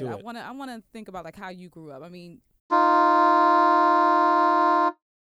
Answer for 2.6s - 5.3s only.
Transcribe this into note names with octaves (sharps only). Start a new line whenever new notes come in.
D#4 F4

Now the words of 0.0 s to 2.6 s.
Do I it. want to I want to think about like how you grew up. I mean,